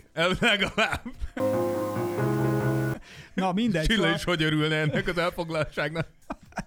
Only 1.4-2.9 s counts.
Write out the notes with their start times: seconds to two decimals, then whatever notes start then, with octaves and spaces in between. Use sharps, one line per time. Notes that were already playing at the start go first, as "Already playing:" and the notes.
Already playing: G#2 C4
1.53 A#1
1.75 G#2
1.96 A#1
2.17 C2 G#3
2.39 C2
2.44 G#3
2.60 C2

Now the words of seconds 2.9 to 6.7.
Na mindegy. Csilla szóval- is hogy örülne ennek az elfoglaltságnak.